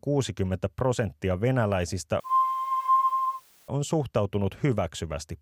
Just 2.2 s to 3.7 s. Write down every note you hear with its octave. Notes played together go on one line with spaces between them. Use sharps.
C6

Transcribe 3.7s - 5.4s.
on suhtautunut hyväksyvästi